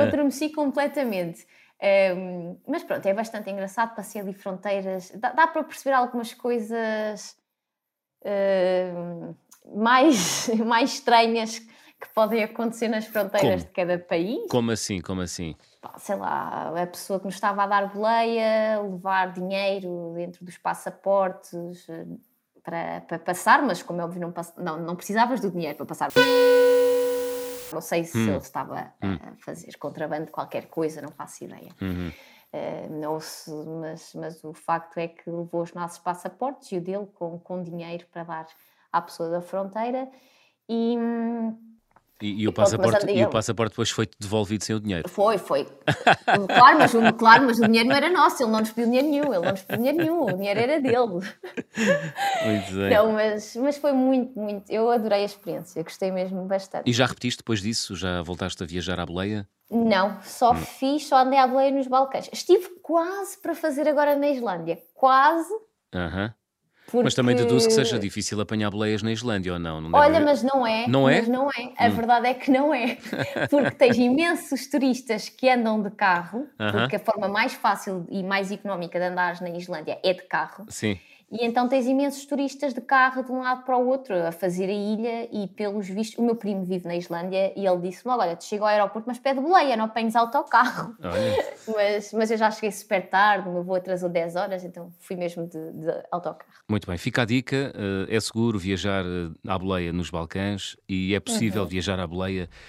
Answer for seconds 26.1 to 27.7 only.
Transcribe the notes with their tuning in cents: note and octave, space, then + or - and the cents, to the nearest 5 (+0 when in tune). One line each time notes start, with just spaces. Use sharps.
C#4 -45 B4 +0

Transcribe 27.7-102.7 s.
Não sei se hum. ele estava hum. a fazer contrabando de qualquer coisa, não faço ideia. Uhum. Uh, não se, mas, mas o facto é que levou os nossos passaportes e o dele com, com dinheiro para dar à pessoa da fronteira. E. Hum, E, e o passaporte, e o passaporte depois foi devolvido sem o dinheiro? Foi, foi. claro, mas, o, claro, mas o dinheiro não era nosso, ele não nos pediu dinheiro nenhum, ele não nos pediu dinheiro nenhum, o dinheiro era dele. Muito bem. Então, mas, mas foi muito, muito. Eu adorei a experiência, gostei mesmo bastante. E já repetiste depois disso? Já voltaste a viajar à boleia? Não, só hum. fiz, só andei à boleia nos Balcãs. Estive quase para fazer agora na Islândia, quase. Aham. Porque... Mas também deduzo que seja difícil apanhar boleias na Islândia ou não? não Olha, mas não é. Não é? Mas não é. A hum. verdade é que não é. Porque tens imensos turistas que andam de carro, uh -huh. porque a forma mais fácil e mais económica de andares na Islândia é de carro. Sim. E então tens imensos turistas de carro de um lado para o outro a fazer a ilha e pelos vistos, o meu primo vive na Islândia e ele disse-me olha, te chego ao aeroporto mas pede boleia, não apanhes autocarro. mas, mas eu já cheguei super tarde, o meu voo atrasou 10 horas, então fui mesmo de, de autocarro. Muito bem, fica a dica, eh, é seguro viajar eh, à boleia nos Balcãs e é possível uhum. viajar à boleia